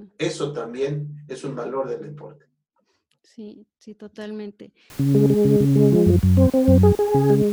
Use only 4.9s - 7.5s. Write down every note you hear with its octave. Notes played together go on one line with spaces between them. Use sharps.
C#3
G#3
G#3
C#3
C#3
G#3
F3
F#2
F#2
C4
C4
F#2
G#4
G#4
C#3
G#3